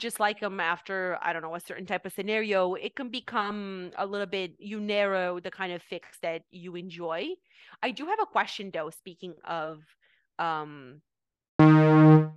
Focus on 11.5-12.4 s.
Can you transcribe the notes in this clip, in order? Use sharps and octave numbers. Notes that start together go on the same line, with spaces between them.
D#3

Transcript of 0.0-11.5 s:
just like them after I don't know a certain type of scenario, it can become a little bit you narrow the kind of fics that you enjoy. I do have a question though. Speaking of um,